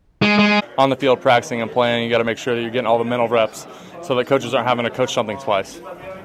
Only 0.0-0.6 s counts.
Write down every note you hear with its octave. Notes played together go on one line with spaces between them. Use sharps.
G#3
G#3